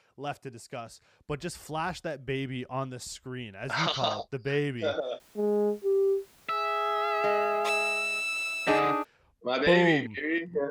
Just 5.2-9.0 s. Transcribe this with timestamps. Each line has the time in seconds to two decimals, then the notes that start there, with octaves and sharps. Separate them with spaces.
5.37 G#3
5.84 G4
6.49 G#4 E5
7.24 G#3
7.65 E6
8.67 D3 D4 D#4 G#4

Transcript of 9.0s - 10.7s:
My baby.